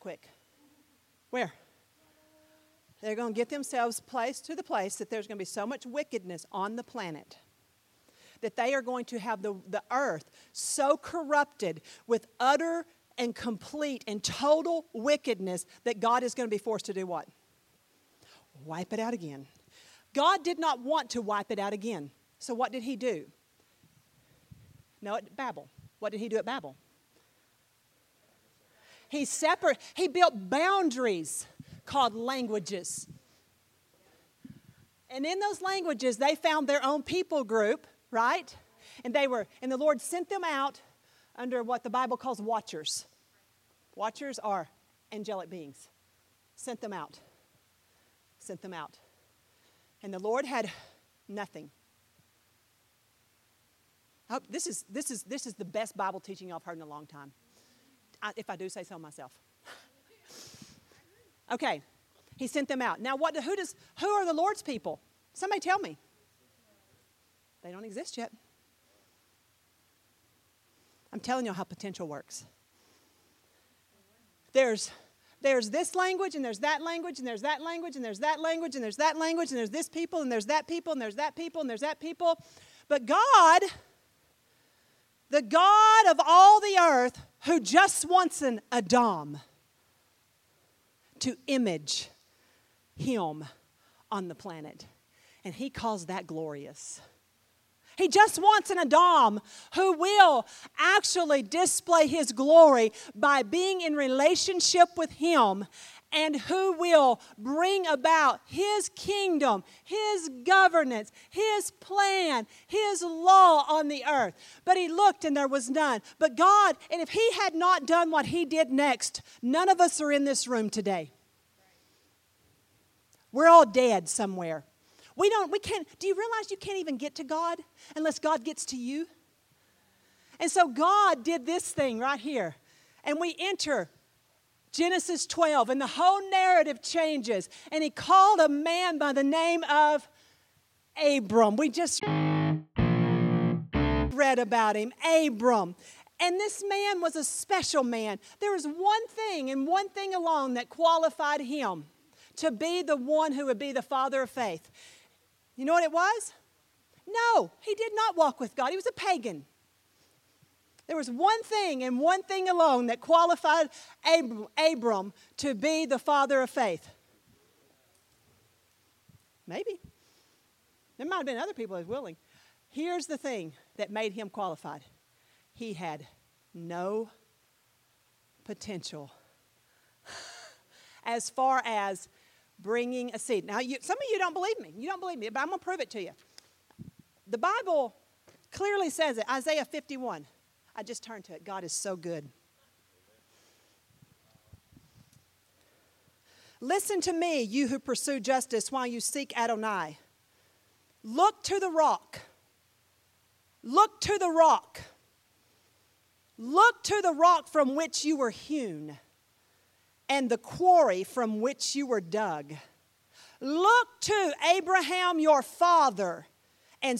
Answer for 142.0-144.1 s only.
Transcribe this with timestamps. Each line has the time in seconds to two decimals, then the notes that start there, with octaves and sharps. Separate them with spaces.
142.03 D#3 G#4
142.78 B2 E3 F3 A#3
143.74 C2 A3 D4 A4